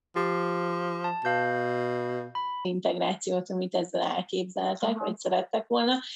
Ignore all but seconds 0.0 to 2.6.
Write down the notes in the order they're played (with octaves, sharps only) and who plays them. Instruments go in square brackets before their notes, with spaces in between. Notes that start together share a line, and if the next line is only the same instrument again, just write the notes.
[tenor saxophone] F3 [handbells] G4
[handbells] A5
[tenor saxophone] B2 [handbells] F5 G6
[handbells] B5